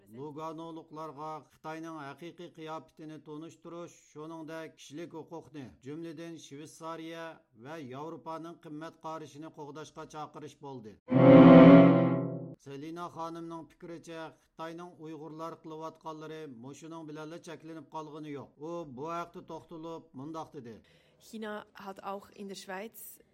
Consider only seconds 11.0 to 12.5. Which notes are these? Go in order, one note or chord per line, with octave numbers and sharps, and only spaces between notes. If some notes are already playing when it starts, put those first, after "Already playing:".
C3 E3 F3 C4 C#4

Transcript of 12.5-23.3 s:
Selina xanımның fikrincə Xitayның uyg'urlar qilayotganlari mushuning bilanla cheklanib qolgani yo'q u bu haqda to'xtalib mundoq dedi China hat auch in der Schweiz